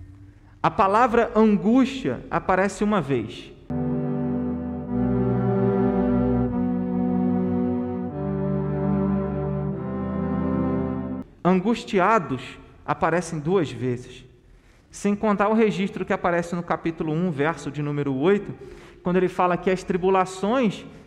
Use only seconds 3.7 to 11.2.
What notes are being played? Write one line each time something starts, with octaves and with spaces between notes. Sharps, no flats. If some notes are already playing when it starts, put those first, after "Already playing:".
Already playing: E2 D3 G3 B3
B1 B2 G3 B3
G1 F#2 F#3 B3
D2 D3 G3
E2 C3 E3 G3 C4